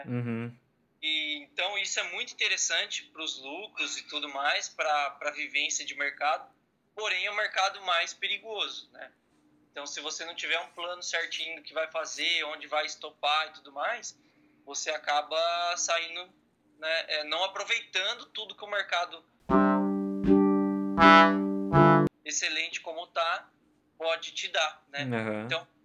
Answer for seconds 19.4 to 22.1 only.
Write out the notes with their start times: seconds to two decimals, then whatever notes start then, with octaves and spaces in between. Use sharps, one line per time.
19.49 C3 G3 D4 G4
20.24 G3 D4 G4
20.98 E3 G3 D4 G4
21.73 D3 E3 G3 D4 F4 A4